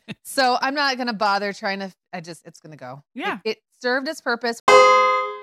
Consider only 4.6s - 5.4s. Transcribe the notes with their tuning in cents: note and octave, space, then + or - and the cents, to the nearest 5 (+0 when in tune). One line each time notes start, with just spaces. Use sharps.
G#4 +0 C5 -30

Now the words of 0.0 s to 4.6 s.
So, I'm not going to bother trying to. I just, it's going to go. Yeah, it, it, served its purpose.